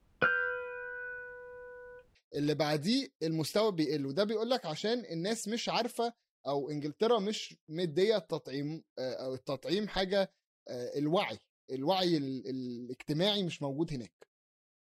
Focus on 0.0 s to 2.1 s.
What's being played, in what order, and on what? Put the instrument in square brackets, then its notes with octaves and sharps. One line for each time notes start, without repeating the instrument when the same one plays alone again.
[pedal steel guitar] B4 F6 G6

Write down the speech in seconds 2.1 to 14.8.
اللي بعديه المستوى بيقل. وده بيقول لك عشان الناس مش عارفة أو إنجلترا مش مدية التطعيم آه، أو التطعيم حاجة آه، الوعي الوعي ال- الاجتماعي مش موجود هناك.